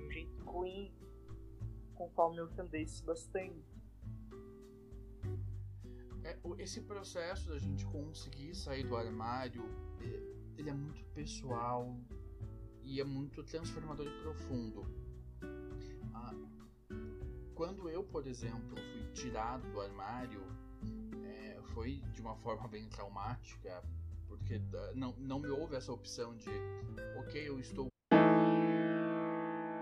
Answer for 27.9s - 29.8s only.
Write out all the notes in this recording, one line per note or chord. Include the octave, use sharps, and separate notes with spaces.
E3 A3 D#4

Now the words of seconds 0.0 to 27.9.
um jeito ruim, com o qual me ofendesse bastante. É, esse processo da gente conseguir sair do armário, é, ele é muito pessoal e é muito transformador e profundo. Ah, quando eu, por exemplo, fui tirado do armário, é, foi de uma forma bem traumática, porque ah, não, não me houve essa opção de, ok, eu estou